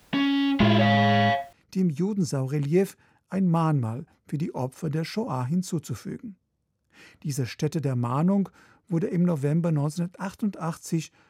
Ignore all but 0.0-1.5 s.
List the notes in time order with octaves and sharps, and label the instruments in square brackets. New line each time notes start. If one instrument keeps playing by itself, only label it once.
[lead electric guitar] C#4
[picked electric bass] A2 G#3 [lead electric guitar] E4 F4
[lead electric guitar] C#5 F5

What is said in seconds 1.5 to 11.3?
dem Judensau-Relief ein Mahnmal für die Opfer der Shoah hinzuzufügen. Diese Stätte der Mahnung wurde im November 1988